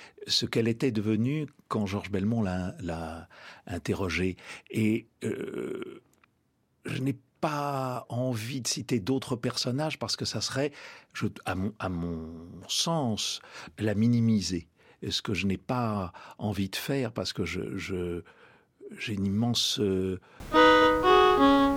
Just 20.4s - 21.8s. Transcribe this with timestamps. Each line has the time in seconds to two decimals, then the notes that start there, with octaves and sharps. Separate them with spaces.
20.53 D#4 B4
21.04 F#4 G#4
21.39 C#4